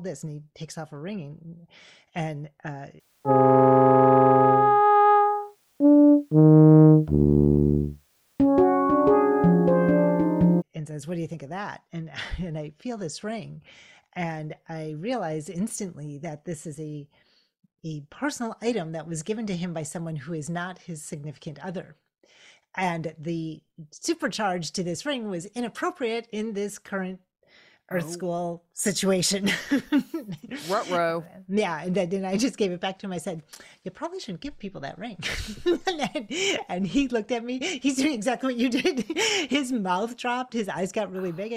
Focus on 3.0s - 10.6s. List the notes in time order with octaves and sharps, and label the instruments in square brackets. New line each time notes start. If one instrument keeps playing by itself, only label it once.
[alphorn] C3 [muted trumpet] G#4
[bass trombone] D4
D#3
D2
[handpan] C#4
F#4
D4
G#4
F3
C5
D4
D#4
F3